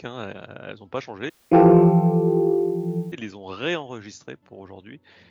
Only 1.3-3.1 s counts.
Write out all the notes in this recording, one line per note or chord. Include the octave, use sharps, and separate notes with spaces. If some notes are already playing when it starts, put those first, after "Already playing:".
E3 F3 F4 G4 A4